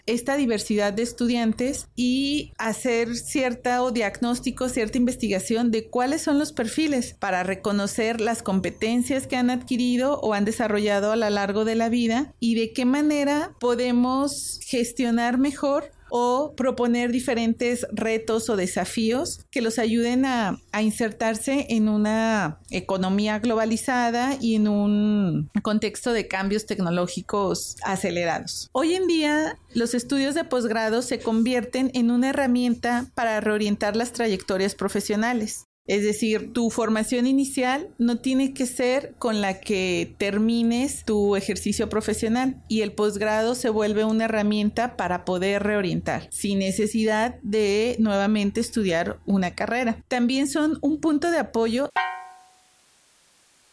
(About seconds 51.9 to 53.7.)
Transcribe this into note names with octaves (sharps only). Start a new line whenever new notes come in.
F#5 G5 A#5 C6